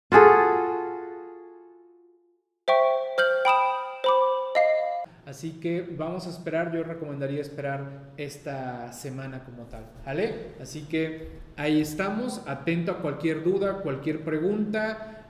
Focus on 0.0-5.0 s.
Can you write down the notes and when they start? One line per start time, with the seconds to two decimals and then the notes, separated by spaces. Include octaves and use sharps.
0.12 F4 F#4 G#4 A4
2.68 C5 E5 G5 C#6
3.18 C5 F6 G6 F#7
3.45 G5 B5 D#6 E7
4.04 C5 B5 D6
4.55 D#5 F5 C7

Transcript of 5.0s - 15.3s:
Así que vamos a esperar, yo recomendaría esperar esta semana como tal, ¿vale? Así que ahí estamos, atento a cualquier duda, cualquier pregunta.